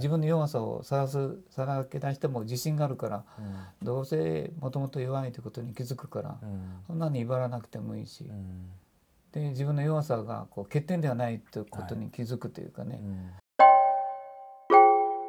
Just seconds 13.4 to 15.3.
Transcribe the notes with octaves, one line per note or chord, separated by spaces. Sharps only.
C#5 D#5 G5 C6
F4 G#4 C5 G5